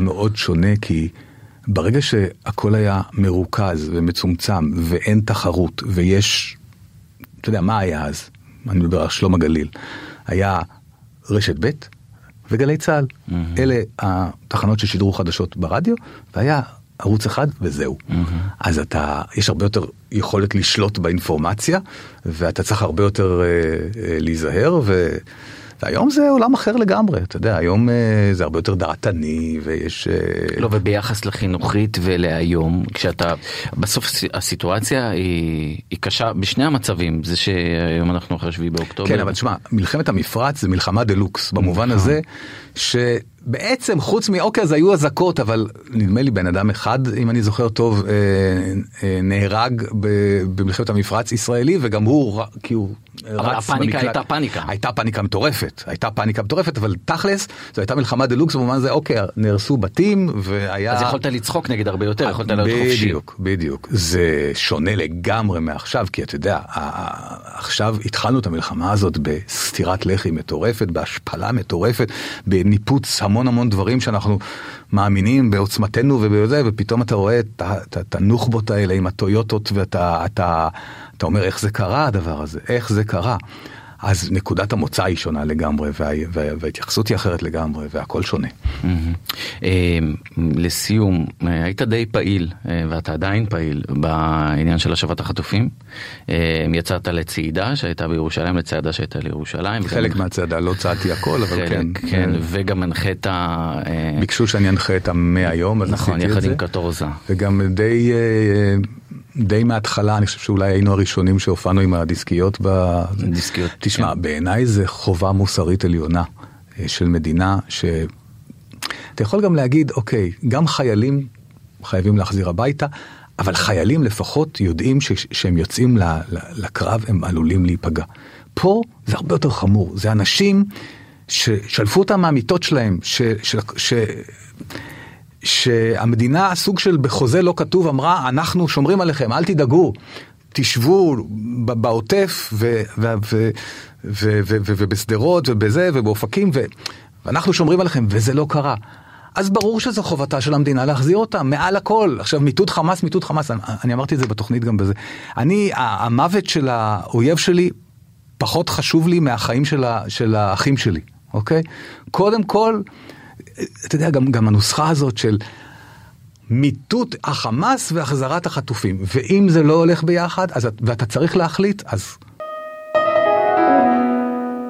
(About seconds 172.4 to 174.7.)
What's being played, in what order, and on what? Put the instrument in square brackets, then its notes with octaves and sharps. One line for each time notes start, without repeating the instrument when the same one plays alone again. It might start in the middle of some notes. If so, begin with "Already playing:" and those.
Already playing: [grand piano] D#5
D#5
E5
D#5
G#4
F#4
F#4
E4
C#4
B3